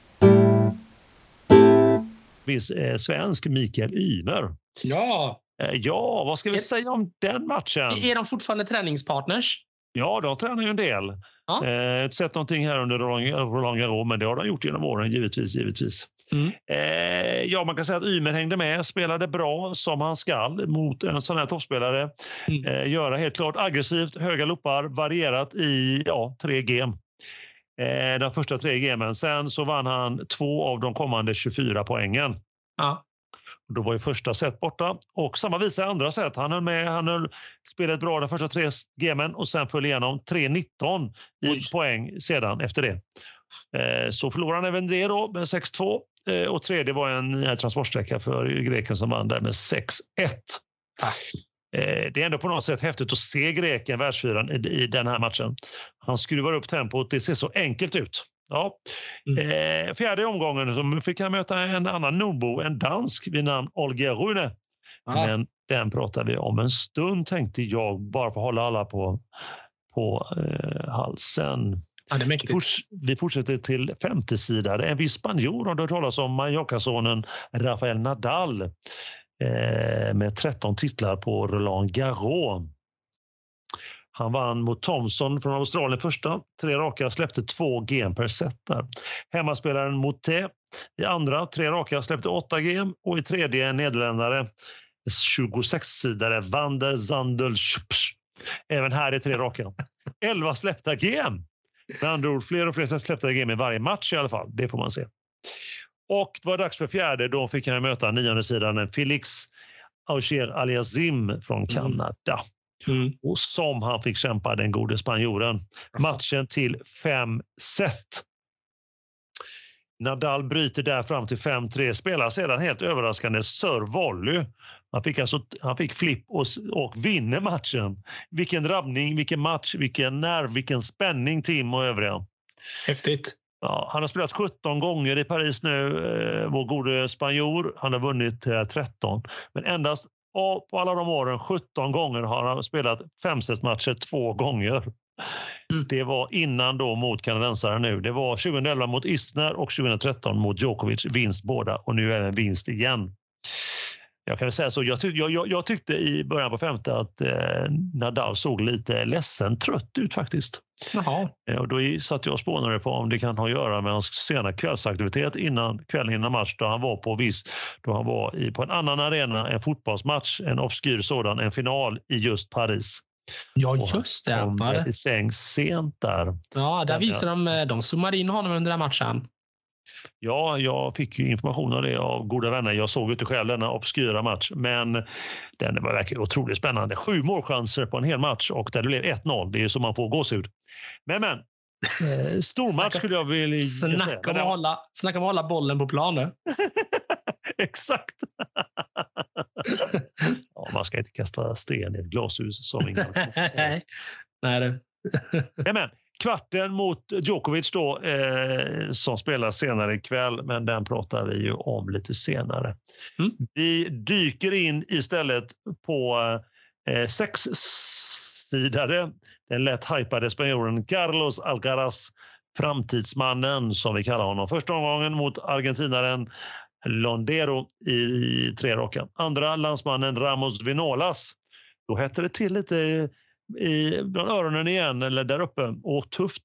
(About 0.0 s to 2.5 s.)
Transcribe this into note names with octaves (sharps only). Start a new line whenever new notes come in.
A2 G3 E4 G4
A2 A3 C4 E4 G4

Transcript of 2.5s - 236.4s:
viss eh, svensk, Mikael Ymer. Ja. Eh, ja, vad ska vi Ett- säga om den matchen? Är de fortfarande träningspartners? Ja, de tränar ju en del. Ja. Eh, sett någonting här under Roland Roland Garros, men det har de gjort genom åren, givetvis. givetvis. Mm. Ja, man kan säga att Ymer hängde med, spelade bra som han skall mot en sån här toppspelare. Mm. Eh, göra helt klart aggressivt, höga loppar, varierat i ja, tre game. eh, de första tre gamen. Sen så vann han två av de kommande 24 poängen. Ja. Då var ju första set borta och samma visa i andra set. Han höll med, han höll, spelade bra de första tre gamen och sen föll igenom 3-19 i poäng sedan efter det. Eh, så förlorade han även det då med 6-2 eh, och tredje var en eh, transportsträcka för greken som vann där med 6-1. Ah. Eh, Det är ändå på något sätt häftigt att se greken, världsfyran, i, i den här matchen. Han skruvar upp tempot. Det ser så enkelt ut. Ja. Mm. Eh, fjärde omgången så fick han möta en annan nordbo, en dansk vid namn Olga Rune. Ja. Men den pratar vi om en stund tänkte jag, bara för att hålla alla på, på eh, halsen ja, det är mäktigt. Forts, vi fortsätter till femte sidan. En viss spanjor har du hört talas om, Mallorca-sonen Rafael Nadal eh, med 13 titlar på Roland Garros. Han vann mot Thompson från Australien första, tre raka, släppte två game per set där. Hemmaspelaren Moté i andra, tre raka, släppte åtta game och i tredje en nederländare, 26-sidare Vander, Zandel Även här är tre raka. 11 släppta game. Med andra ord, fler och fler släppta game i varje match i alla fall. Det får man se. Och det var dags för fjärde. Då fick han möta nionde sidan Felix Auger Aliasim från Kanada. Mm. Och som han fick kämpa, den gode spanjoren. Alltså. Matchen till fem set. Nadal bryter där fram till 5-3, spelar sedan helt överraskande serve-volley. Han fick, alltså, han fick flipp och, och vinner matchen. Vilken drabbning, vilken match, vilken nerv, vilken spänning Tim och övriga. Häftigt. Ja, han har spelat 17 gånger i Paris nu, eh, vår gode spanjor. Han har vunnit eh, 13. Men endast av, på alla de åren, 17 gånger, har han spelat femsetsmatcher två gånger. Mm. Det var innan då mot kanadensaren nu. Det var 2011 mot Isner och 2013 mot Djokovic. Vinst båda och nu även vinst igen. Jag kan väl säga så, jag, tyck, jag, jag, jag tyckte i början på femte att eh, Nadal såg lite ledsen, trött ut faktiskt. Jaha. Eh, Och då satt jag och spånade på om det kan ha att göra med hans sena kvällsaktivitet innan kvällen innan match då han var på viss, då han var i, på en annan arena, en fotbollsmatch, en obskyr sådan, en final i just Paris. Ja, just det. Kom Ja, det- i säng sent där. Ja, där visar de, eh, de zoomade in honom under den matchen. Ja, jag fick ju information av det av goda vänner. Jag såg inte själv denna obskyra match, men den var verkligen otroligt spännande. Sju målchanser på en hel match och där det blev 1-0. Det är ju så man får gåshud. Men, men. Eh, stor match skulle jag vilja säga. Snacka om, Men att den- hålla, snacka om att hålla bollen på planen. Exakt. ja, man ska inte kasta sten i ett glashus som ingen Nej, Nej du. Kvarten mot Djokovic då, eh, som spelar senare ikväll, men den pratar vi ju om lite senare. Mm. Vi dyker in istället på eh, sexsidare, den lätt hypade spanjoren Carlos Alcaraz, framtidsmannen som vi kallar honom. Första omgången mot argentinaren Londero i tre raka. Andra landsmannen Ramos Vinolas. Då hette det till lite i, bland öronen igen, eller där uppe. Och tufft